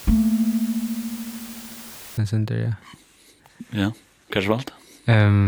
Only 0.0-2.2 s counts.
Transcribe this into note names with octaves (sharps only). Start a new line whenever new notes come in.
A3 A#3